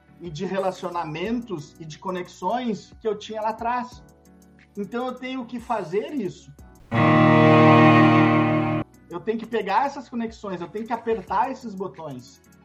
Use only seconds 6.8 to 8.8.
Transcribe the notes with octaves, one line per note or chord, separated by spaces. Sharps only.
A#2 D#3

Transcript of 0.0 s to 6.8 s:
e de relacionamentos e de conexões que eu tinha lá atrás. Então eu tenho que fazer isso.